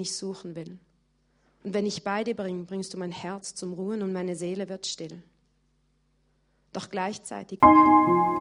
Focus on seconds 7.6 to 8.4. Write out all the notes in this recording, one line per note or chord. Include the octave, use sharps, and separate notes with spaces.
D#4 G#5 C6
D#4
F3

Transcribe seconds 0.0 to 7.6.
ich suchen will. Und wenn ich bei dir bringe, bringst du mein Herz zum Ruhen und meine Seele wird still. Doch gleichzeitig